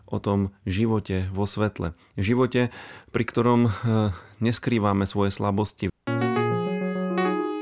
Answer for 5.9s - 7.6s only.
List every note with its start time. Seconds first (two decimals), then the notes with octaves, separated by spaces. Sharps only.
6.07 A#2 C#4
6.21 A#3 F#4
6.36 A#2 G#4
6.51 F3
6.67 F#3
6.81 F#3
6.95 F#3
7.10 F4
7.18 F#4
7.25 D#4 G#4
7.40 F#4